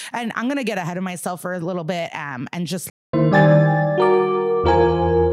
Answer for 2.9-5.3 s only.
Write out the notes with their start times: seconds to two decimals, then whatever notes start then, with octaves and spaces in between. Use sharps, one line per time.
3.13 D#3 A#3 E4 C5
3.31 D#3 G3 D5 G5 G#5 A6
3.98 F#4 A#4 D6
4.64 E2 E3 F4 A#4 C5 G#5